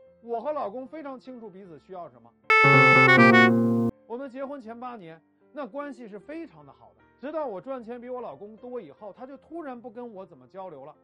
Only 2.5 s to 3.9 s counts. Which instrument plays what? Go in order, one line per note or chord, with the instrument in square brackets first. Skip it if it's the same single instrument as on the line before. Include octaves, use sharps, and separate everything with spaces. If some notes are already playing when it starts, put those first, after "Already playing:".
Already playing: [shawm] A4
[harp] C#3
C3
C3
[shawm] F#4
[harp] A#2 [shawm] G4
[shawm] F#4